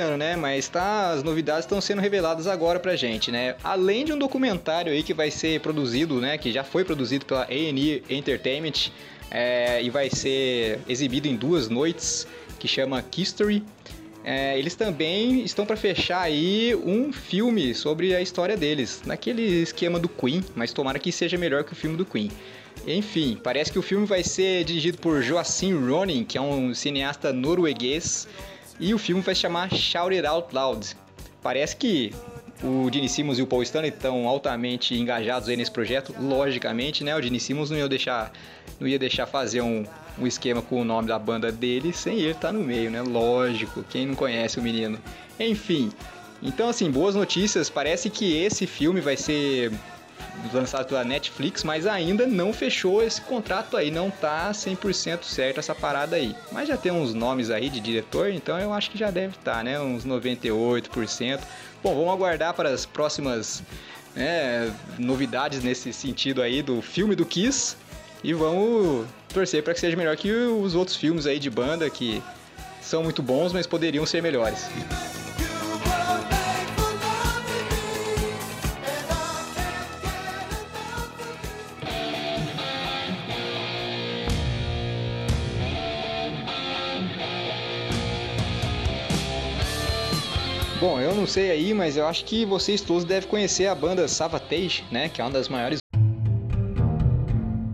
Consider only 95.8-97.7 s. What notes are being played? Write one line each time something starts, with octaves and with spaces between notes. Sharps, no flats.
A2
D#1
G#2 G3
D#2 A2
B2 D3
F2 A2